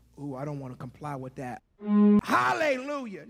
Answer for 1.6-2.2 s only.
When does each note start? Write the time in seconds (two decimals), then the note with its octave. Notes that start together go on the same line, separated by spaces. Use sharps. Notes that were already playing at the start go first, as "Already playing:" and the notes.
1.83 G#3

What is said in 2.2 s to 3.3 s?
Hallelujah.